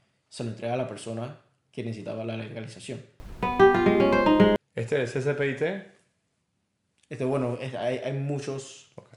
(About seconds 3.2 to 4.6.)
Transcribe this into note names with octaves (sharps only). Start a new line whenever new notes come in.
B3
G4
F4
G#3
C#4
C5
D#4
G#3